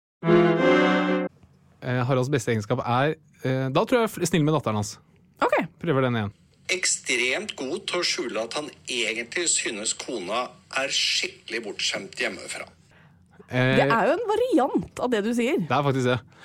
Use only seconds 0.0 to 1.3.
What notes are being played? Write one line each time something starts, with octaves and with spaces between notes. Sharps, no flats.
E3 G#3 F4
F#3 C4 D4 C5